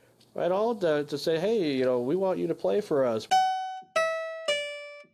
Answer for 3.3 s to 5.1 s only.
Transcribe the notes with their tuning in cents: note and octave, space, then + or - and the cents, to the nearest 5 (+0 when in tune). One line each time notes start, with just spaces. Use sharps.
F#5 +30
E5 -25
D5 -15